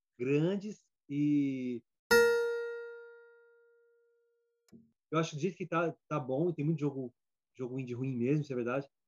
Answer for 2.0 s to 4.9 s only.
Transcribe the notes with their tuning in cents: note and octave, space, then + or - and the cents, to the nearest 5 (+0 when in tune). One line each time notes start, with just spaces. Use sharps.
A#4 +15 A5 +0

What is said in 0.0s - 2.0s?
grandes e